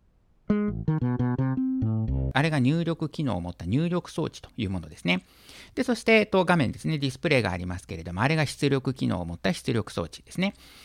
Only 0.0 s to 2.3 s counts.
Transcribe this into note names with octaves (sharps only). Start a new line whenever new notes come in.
G#3
A1
D#3
B2
B2
C3
C4
A2
C2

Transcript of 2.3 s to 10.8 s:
あれが入力機能を持った入力装置というものですね。で、そして、えっと、画面ですね、ディスプレイがありますけれども、あれが出力機能を持った出力装置ですね。